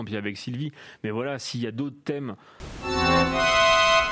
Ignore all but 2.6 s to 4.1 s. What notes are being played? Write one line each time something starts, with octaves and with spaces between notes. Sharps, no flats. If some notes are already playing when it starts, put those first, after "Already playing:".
E2 C4 F#4 A5 E6
E5 F#5 C6 D#6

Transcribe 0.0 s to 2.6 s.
puis avec Sylvie. Mais voilà, s'il y a d'autres thèmes